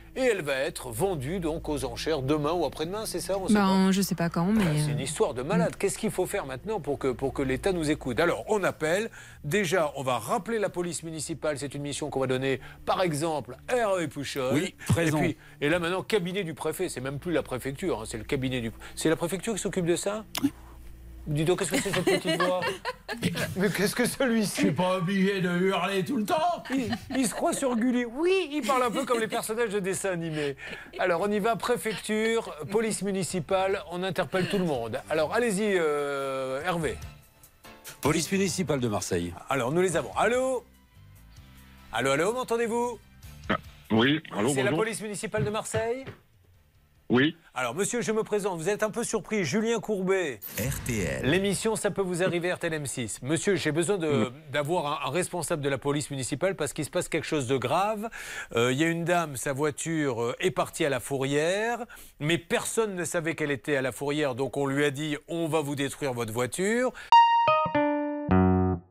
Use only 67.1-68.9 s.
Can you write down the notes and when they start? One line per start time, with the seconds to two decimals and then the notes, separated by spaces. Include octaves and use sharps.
67.12 A#5
67.48 D#5
67.75 D4
68.31 F#2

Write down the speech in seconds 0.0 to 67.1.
et elle va être vendue donc aux enchères demain ou après-demain, c'est ça on sait pas Ben, je sais pas quand, mais. c'est une histoire de malade. Qu'est-ce qu'il faut faire maintenant pour que, pour que l'État nous écoute? Alors, on appelle. Déjà, on va rappeler la police municipale. C'est une mission qu'on va donner, par exemple, à Hervé Pouchol. Oui, et, présent. puis, et là, maintenant, cabinet du préfet. C'est même plus la préfecture, hein, c'est le cabinet du. C'est la préfecture qui s'occupe de ça? Dis donc, qu'est-ce que c'est cette petite voix? Mais qu'est-ce que celui-ci Je suis pas obligé de hurler tout le temps. il, il se croit sur Gulli. Oui, il parle un peu comme les personnages de dessins animés. Alors, on y va, préfecture, police municipale, on interpelle tout le monde. Alors, allez-y, euh, Hervé. Police municipale de Marseille. Alors, nous les avons. Allô? Allô, allô, m'entendez-vous? Oui, allô, C'est la police municipale de Marseille? Oui. Alors, monsieur, je me présente. Vous êtes un peu surpris. Julien Courbet. RTL. L'émission, ça peut vous arriver, RTL M6. Monsieur, j'ai besoin de- d'avoir un, un responsable de la police municipale parce qu'il se passe quelque chose de grave. Euh, Il y a une dame, sa voiture euh, est partie à la fourrière, mais personne ne savait qu'elle était à la fourrière, donc on lui a dit on va vous détruire votre voiture.